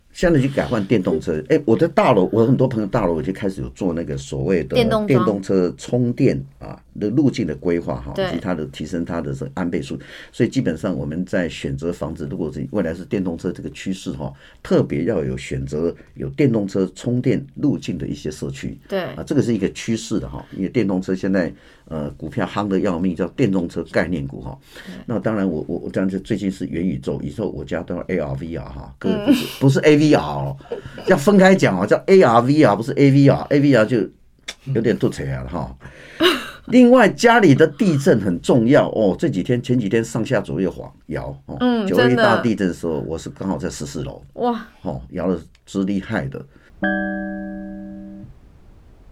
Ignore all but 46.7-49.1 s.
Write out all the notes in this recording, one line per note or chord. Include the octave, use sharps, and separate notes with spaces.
G3 D#4 D5 F#5 G6 G#6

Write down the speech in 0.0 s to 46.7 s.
现在就改换电动车，哎、欸，我的大楼，我很多朋友大楼，我就开始有做那个所谓的电动车充电啊的路径的规划哈，以及它的提升它的这个安倍数。所以基本上我们在选择房子，如果是未来是电动车这个趋势哈，特别要有选择有电动车充电路径的一些社区。对啊，这个是一个趋势的哈，因为电动车现在呃股票夯的要命，叫电动车概念股哈。那当然我我我这样子最近是元宇宙，以后我家都要 AR VR 哈，各位不是不是 AV。VR 哦，要分开讲哦，叫 ARVR 不是 AVR，AVR 就 有点突扯了哈。另外，家里的地震很重要哦。这几天前几天上下左右晃摇哦。嗯，九一大地震的时候，我是刚好在十四楼。哇，哦，摇的之厉害的。